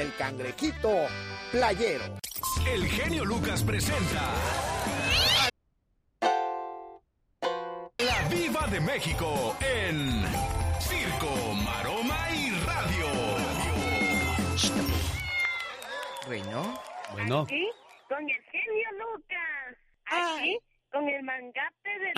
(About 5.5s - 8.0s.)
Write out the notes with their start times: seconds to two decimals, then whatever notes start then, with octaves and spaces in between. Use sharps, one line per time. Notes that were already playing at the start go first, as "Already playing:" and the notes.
6.22 F4 G4 A4 C5 F#5
7.42 F3 F#4 B4 C5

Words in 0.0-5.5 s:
el cangrejito playero. El genio Lucas presenta a